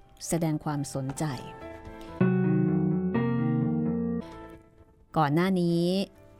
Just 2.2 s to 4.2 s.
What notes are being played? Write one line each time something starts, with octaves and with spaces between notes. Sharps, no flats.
C3 F#3 F#4
D#3
F2
F2
C3 A#3 A#4
D#3
F2
F2